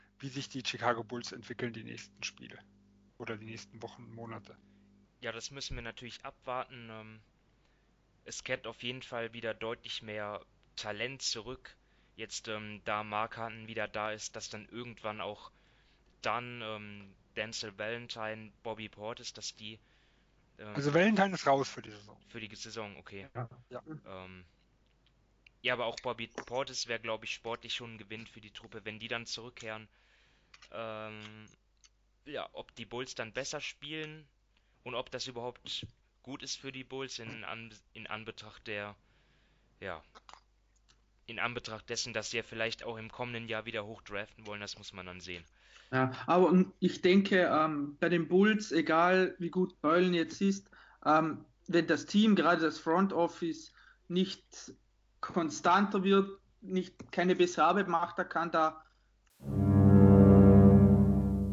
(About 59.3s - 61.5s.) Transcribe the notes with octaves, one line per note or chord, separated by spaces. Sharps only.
C#2 G2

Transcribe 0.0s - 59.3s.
wie sich die Chicago Bulls entwickeln, die nächsten Spiele oder die nächsten Wochen, Monate. Ja, das müssen wir natürlich abwarten. Ähm, es kehrt auf jeden Fall wieder deutlich mehr Talent zurück. Jetzt, ähm, da Mark Hunten wieder da ist, dass dann irgendwann auch dann ähm, Denzel Valentine, Bobby Portis, dass die. Ähm, also Valentine ist raus für die Saison. Für die Saison, okay. Ja, ja. Ähm, ja, aber auch Bobby Portis wäre, glaube ich, sportlich schon ein Gewinn für die Truppe, wenn die dann zurückkehren. Ähm, ja, ob die Bulls dann besser spielen und ob das überhaupt gut ist für die Bulls in, an, in Anbetracht der, ja, in Anbetracht dessen, dass sie ja vielleicht auch im kommenden Jahr wieder hochdraften wollen, das muss man dann sehen. Ja, aber ich denke, ähm, bei den Bulls, egal wie gut Beulen jetzt ist, ähm, wenn das Team, gerade das Front Office, nicht konstanter wird, nicht keine bessere Arbeit macht, da kann da